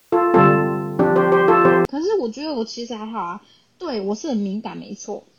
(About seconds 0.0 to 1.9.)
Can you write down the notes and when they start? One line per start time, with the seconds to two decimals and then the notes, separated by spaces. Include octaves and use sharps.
0.12 F4 A4
0.34 D3 G3 C4 F4 A4
0.99 F3 C4 D4 G4
1.16 G4 C5
1.32 G4 C5
1.48 F4 A4
1.65 F3 C4 G4 C5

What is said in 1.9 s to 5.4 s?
可是我觉得我其实还好啊，对，我是很敏感，没错，